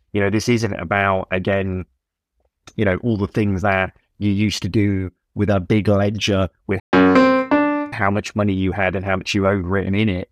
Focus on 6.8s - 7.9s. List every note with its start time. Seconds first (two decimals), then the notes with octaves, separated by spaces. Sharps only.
6.93 F#2
7.15 C4
7.51 D4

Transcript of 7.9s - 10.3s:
how much money you had and how much you owed written in it.